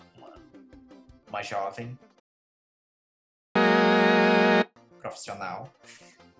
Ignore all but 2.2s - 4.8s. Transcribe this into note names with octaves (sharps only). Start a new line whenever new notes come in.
F#3 G#3 A#3 D#5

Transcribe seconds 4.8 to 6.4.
profissional